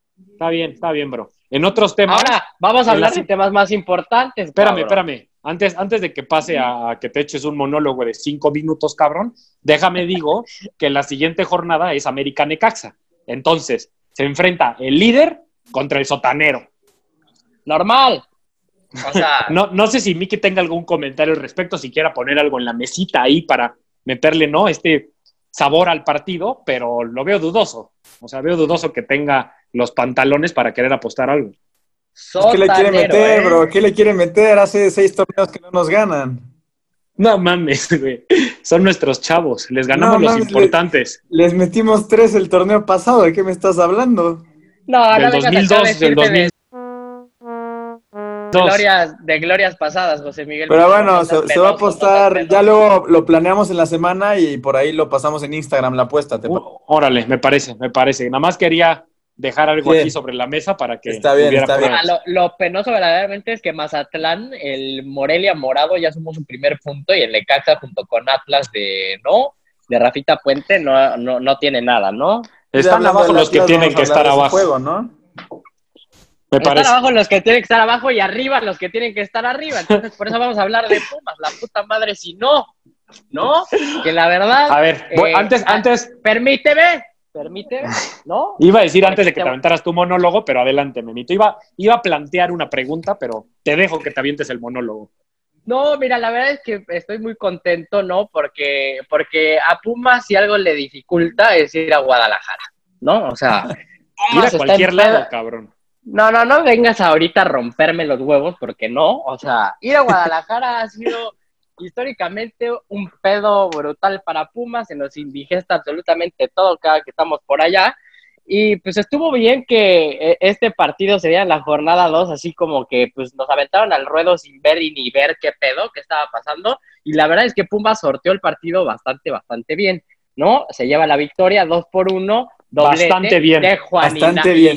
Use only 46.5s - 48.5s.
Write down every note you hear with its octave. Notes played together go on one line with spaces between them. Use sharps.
B3
A#3
G#3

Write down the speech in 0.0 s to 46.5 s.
Está bien, está bien, bro. En otros temas. Ahora, vamos a hablar la- de temas más importantes. Espérame, cabrón. espérame. Antes, antes de que pase a, a que te eches un monólogo de cinco minutos, cabrón, déjame digo que la siguiente jornada es América Necaxa. Entonces, se enfrenta el líder contra el sotanero. Normal. O sea, No, no sé si Miki tenga algún comentario al respecto, si quiera poner algo en la mesita ahí para meterle, ¿no? Este sabor al partido, pero lo veo dudoso. O sea, veo dudoso que tenga los pantalones para querer apostar algo. ¿Qué le quiere meter, ¿eh? bro? ¿Qué le quiere meter? Hace seis torneos que no nos ganan. No mames, güey. Son nuestros chavos. Les ganamos No los mames, importantes. Les metimos tres el torneo pasado. ¿De qué me estás hablando? No, Del no vengas acá a 2002, del decirme 2002.